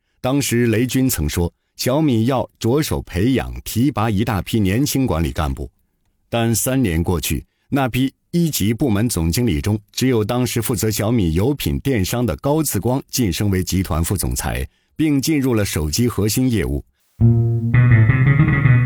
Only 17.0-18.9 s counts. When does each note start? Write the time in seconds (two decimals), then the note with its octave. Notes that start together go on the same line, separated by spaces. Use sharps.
17.21 A#2
17.74 B2
17.91 A2
18.09 C3
18.26 C#3
18.39 D#3
18.47 D3
18.52 C#3
18.65 B2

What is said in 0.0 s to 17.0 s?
当时雷军曾说：“小米要着手培养、提拔一大批年轻管理干部。但三年过去，那批一级部门总经理中，只有当时负责小米有品电商的高次光晋升为集团副总裁，并进入了手机核心业务。